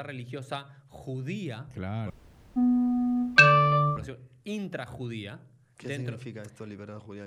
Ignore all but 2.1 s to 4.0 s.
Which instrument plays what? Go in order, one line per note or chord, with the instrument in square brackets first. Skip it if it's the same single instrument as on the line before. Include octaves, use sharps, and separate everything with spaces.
[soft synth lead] B3
[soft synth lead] D3 [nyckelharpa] D5 [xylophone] G6 E7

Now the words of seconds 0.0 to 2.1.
religiosa judía, Claro.